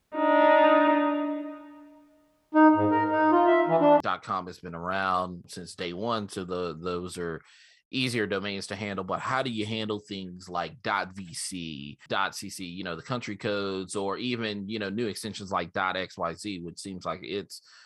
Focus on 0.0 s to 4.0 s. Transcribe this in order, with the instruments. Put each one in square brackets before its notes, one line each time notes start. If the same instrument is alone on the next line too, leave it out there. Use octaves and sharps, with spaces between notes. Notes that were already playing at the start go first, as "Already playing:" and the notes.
[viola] D4 D#4
[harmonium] D#4
G#2
A#4
D#4
F4
E5
E3
D4